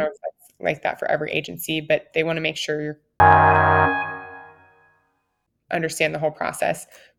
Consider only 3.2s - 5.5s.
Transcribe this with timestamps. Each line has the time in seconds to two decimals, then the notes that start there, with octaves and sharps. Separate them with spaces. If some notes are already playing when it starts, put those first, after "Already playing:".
Already playing: F#2 D#3 G#5
3.55 G#5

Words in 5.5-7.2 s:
understand the whole process.